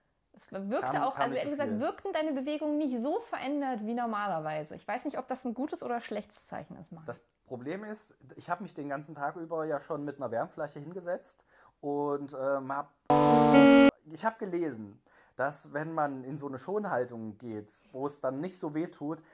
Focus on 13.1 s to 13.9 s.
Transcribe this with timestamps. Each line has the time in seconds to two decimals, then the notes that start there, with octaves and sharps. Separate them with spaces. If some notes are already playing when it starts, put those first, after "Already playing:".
Already playing: D3 B3
13.25 A#3
13.50 C#4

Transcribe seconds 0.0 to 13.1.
Es wirkte Kam- auch, kam also ehrlich so gesagt, wirkten deine Bewegungen nicht so verändert wie normalerweise. Ich weiß nicht, ob das ein gutes oder schlechtes Zeichen ist, Mann. Das Problem ist, ich habe mich den ganzen Tag über ja schon mit einer Wärmflasche hingesetzt und ähm, hab,